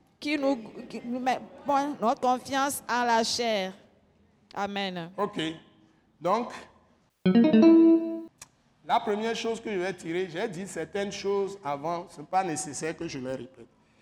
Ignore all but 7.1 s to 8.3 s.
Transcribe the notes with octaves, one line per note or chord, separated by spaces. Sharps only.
F#3
A#3
D#4
A3
E4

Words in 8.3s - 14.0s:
la première chose que je vais tirer, j'ai dit certaines choses avant, ce n'est pas nécessaire que je les répète.